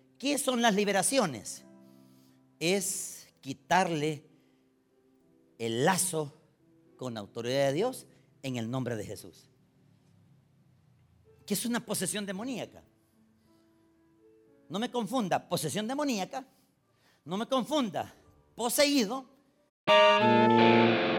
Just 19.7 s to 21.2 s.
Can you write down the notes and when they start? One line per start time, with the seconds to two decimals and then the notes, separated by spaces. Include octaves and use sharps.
19.88 G#3 D#5 A#5 D6
20.21 A#2 A4 A5
20.59 A2 F3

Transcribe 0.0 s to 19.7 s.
¿qué son las liberaciones? Es quitarle el lazo con autoridad de Dios en el nombre de Jesús que es una posesión demoníaca. No me confunda, posesión demoníaca. No me confunda, poseído.